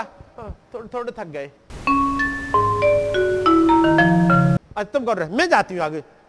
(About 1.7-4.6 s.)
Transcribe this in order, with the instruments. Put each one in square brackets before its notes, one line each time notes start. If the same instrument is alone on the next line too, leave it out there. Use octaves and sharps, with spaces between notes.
[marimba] C#4
A6
G#2
D5
F#4
E4
A#5
D#3
F3
C#3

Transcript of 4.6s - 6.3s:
आज तुम कर रहे? मैं जाती हूँ आगे।